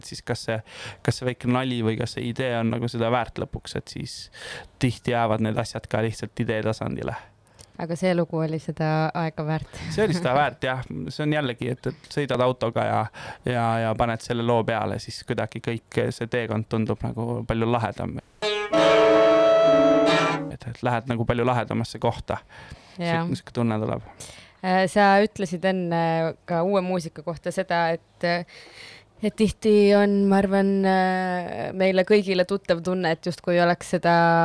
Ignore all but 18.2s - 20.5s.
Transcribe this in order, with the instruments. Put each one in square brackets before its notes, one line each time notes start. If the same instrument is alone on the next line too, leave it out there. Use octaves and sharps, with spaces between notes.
[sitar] G#3
[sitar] E2 A2 D3 [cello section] D#4 C#5 [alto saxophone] E5
[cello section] D#3 C#4 D4
[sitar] B2 E3 G3